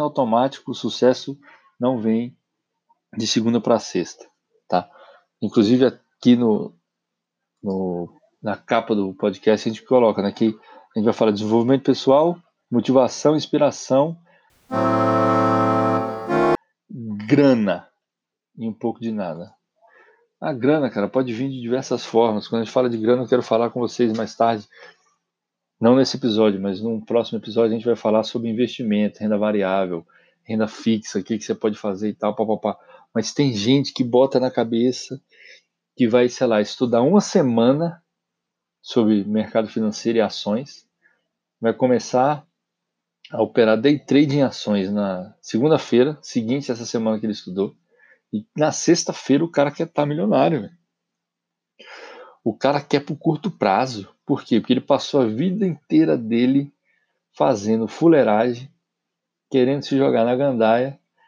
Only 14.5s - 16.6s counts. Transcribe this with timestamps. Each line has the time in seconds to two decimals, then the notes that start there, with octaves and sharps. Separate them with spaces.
14.71 A2 F#3 A3 C4
16.28 D#3 A3 C#4 F4